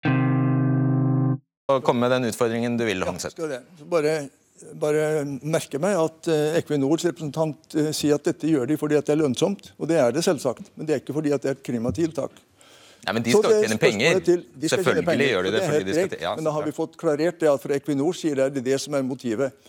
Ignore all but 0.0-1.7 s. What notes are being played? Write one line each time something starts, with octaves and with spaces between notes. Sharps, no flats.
C3 D#3